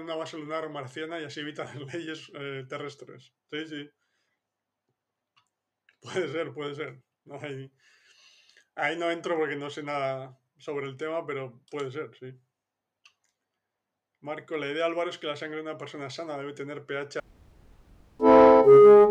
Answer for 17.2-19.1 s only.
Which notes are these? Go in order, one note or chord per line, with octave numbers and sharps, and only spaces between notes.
C4 E4 A4
C#3 G#4
G#3